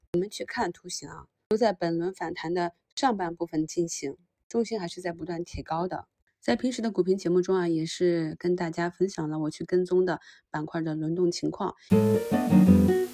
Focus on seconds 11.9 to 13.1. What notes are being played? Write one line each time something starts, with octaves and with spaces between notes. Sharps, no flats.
A2 G#3 A4
A#4 D5
A3 B3 D4 D5 D#5
D#3 F#3 A#3 D4 D#4
F2 G3 B3 D4
F#4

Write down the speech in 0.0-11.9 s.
我们去看图形啊，都在本轮反弹的上半部分进行，重心还是在不断提高的。在平时的股评节目中啊，也是跟大家分享了我去跟踪的板块的轮动情况，